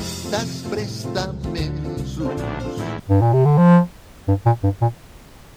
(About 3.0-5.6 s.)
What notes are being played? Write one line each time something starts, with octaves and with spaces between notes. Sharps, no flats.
G2
A#2
C3
D3
F3
G2
A#2
G2
A#2